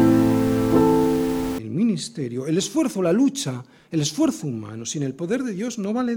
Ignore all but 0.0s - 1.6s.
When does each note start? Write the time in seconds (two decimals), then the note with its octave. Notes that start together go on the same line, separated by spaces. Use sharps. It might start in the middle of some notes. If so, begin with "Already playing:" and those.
Already playing: A2 E3 A3 C4 A4
0.72 E3 C4 A4